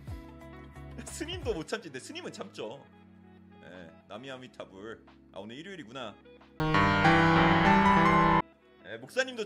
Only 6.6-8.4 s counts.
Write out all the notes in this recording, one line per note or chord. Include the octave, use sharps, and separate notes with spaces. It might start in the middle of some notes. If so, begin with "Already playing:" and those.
Already playing: D#3
G2
E3 G5
F#2
G3 A5
B5
E3
C6